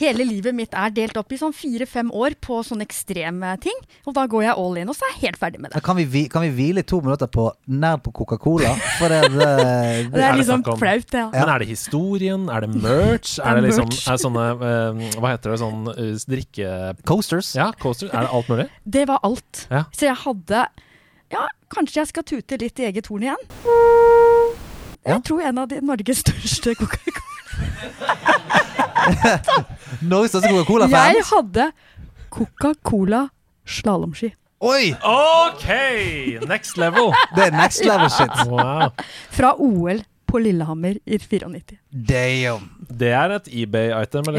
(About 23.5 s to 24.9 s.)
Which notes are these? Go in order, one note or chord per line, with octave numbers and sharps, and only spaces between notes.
A#4